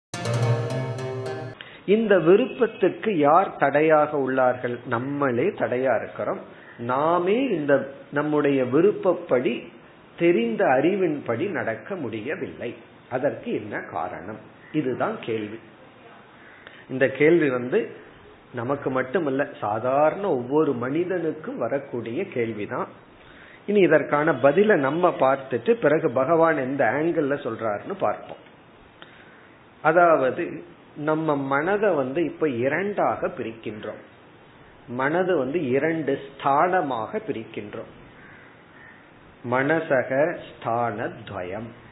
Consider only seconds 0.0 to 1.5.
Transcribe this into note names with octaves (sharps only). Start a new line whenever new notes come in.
F3
A#2
C3
D#3
C3
C3
D#3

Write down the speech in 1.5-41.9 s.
இந்த விருப்பத்துக்கு யார் தடையாக உள்ளார்கள்? நம்மளே தடையா இருக்கிறோம். நாமே இந்த நம்முடைய விருப்பப்படி தெரிந்த அறிவின்படி நடக்க முடியவில்லை. அதற்கு என்ன காரணம்? இதுதான் கேள்வி. இந்த கேள்வி வந்து நமக்கு மட்டுமல்ல சாதாரண ஒவ்வொரு மனிதனுக்கும் வரக்கூடிய கேள்விதான். இனி இதற்கான பதில நம்ம பார்த்துட்டு பிறகு பகவான் எந்த ஆங்கிள் சொல்றாருன்னு பார்ப்போம். அதாவது நம்ம மனதை வந்து இப்ப இரண்டாக பிரிக்கின்றோம். மனது வந்து இரண்டு ஸ்தானமாக பிரிக்கின்றோம். மனசக ஸ்தான துவயம்